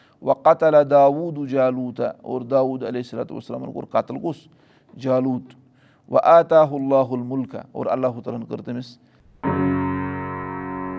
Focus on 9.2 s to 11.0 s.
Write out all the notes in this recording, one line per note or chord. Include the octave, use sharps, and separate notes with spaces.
F#2 C#3 F#3